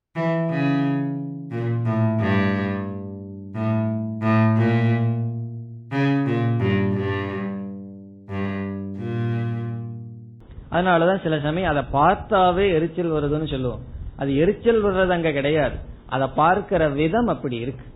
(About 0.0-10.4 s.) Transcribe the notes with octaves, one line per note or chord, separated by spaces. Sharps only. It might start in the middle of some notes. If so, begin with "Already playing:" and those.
E3
C#3
A#2
A2
G2
A2
A2
A#2
C#3
A#2
G2
G2
G2
A#2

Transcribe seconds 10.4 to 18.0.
அதனாலதான் சில சமயம் அதை பார்த்தாவே எரிச்சல் வருதுன்னு சொல்லுவோம். அது எரிச்சல் வர்றது அங்க கிடையாது. அதை பார்க்கிற விதம் அப்படி இருக்கு.